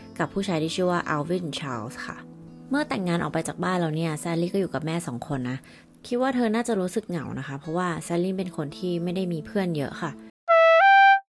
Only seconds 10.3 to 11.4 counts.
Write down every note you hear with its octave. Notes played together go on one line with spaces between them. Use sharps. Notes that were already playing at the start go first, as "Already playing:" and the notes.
E5
G5